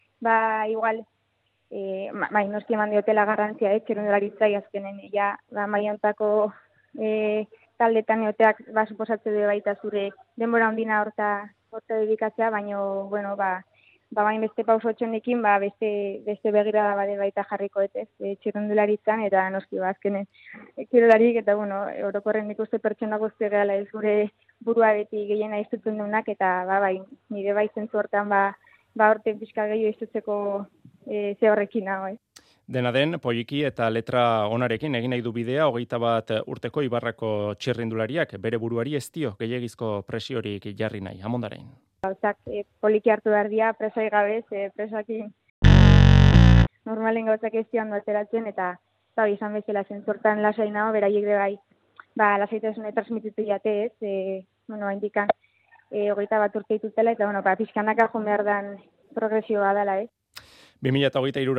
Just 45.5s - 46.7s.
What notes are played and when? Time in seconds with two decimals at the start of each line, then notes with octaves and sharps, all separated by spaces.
45.64 F#1
46.34 A#1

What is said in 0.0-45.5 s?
ba, igual, e, bai, noski eman diotela garrantzia, ez, txerundelaritza azkenen, ja, ba, maiontako e, taldetan eoteak, ba, suposatze du baita zure denbora ondina horta, horta dedikatzea, baina, bueno, ba, ba, bain beste pauso txonekin, ba, beste, beste begira da bade baita jarriko, ez, e, txerundularitzan, eta noski, ba, azkenen, kirolarik, eta, bueno, eurokorren ikuste pertsona guzti gala ez? Gure burua beti gehiena iztutzen duenak, eta, ba, bai, nire bai zentzu hortan, ba, ba, orten pixka gehiago izutzeko e, ze horrekin nago, eh? Dena den, poiki eta letra onarekin egin nahi du bidea, hogeita bat urteko ibarrako txirrindulariak, bere buruari ez dio gehiagizko presiorik jarri nahi, amondaren. Gauzak, e, poliki hartu behar dia, presai gabez, e, presakin